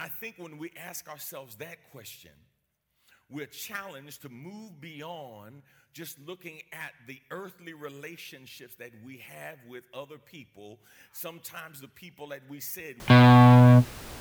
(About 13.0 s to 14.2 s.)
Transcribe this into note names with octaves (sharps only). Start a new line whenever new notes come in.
B2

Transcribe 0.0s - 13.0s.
I think when we ask ourselves that question, we're challenged to move beyond just looking at the earthly relationships that we have with other people, sometimes the people that we said